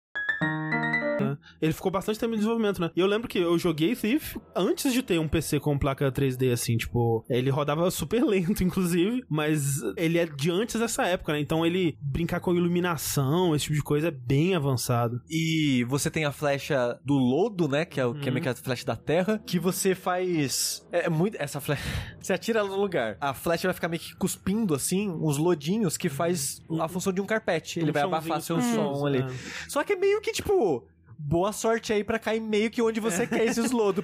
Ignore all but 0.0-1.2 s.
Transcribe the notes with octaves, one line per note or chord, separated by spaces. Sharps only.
G#6
A6
D#3 A#6
A#3 B6
A#6
B6
D4